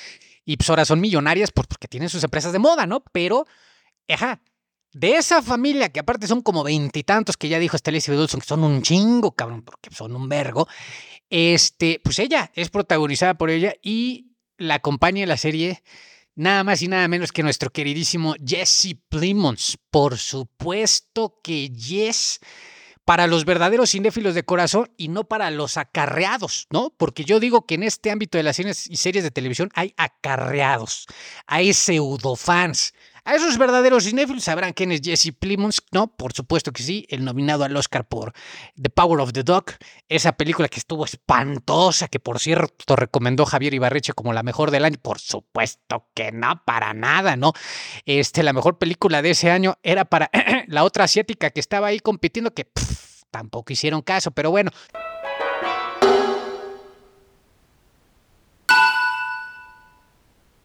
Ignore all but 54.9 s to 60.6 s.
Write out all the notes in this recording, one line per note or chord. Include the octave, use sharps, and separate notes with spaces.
E5
C#5 G#5 B5
A#4 B4 C#5 D#5 G5
F4 F#4 B5 C#6 D6 E6
G4 G#4 B4
A5 B5 F#6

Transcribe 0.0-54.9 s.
Y pues ahora son millonarias porque tienen sus empresas de moda, ¿no? Pero, ajá, de esa familia, que aparte son como veintitantos, que ya dijo Stacey Dulson, que son un chingo, cabrón, porque son un vergo, este, pues ella es protagonizada por ella y la acompaña en la serie nada más y nada menos que nuestro queridísimo Jesse Plimons. Por supuesto que Jess para los verdaderos cinéfilos de corazón y no para los acarreados, ¿no? Porque yo digo que en este ámbito de las cines y series de televisión hay acarreados, hay pseudofans, a esos verdaderos cinéfilos sabrán quién es Jesse Plimons, ¿no? Por supuesto que sí, el nominado al Oscar por The Power of the Dog, esa película que estuvo espantosa, que por cierto recomendó Javier Ibarreche como la mejor del año. Por supuesto que no, para nada, ¿no? Este, la mejor película de ese año era para la otra asiática que estaba ahí compitiendo, que tampoco hicieron caso, pero bueno,